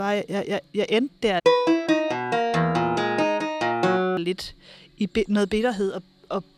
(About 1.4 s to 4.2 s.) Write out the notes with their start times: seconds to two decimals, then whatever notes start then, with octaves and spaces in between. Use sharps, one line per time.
1.46 B4
1.67 E4
1.88 D#4
2.10 B2
2.32 A#3
2.54 E2
2.75 A#2
2.97 G#3
3.18 D#4
3.40 D#4
3.61 A#2
3.83 F#3